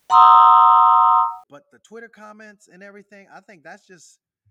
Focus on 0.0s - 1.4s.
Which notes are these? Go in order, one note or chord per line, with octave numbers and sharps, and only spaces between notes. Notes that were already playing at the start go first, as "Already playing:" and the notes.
F#5 A#5 C6 D#6 E6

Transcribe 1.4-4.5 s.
But the Twitter comments and everything, I think that's just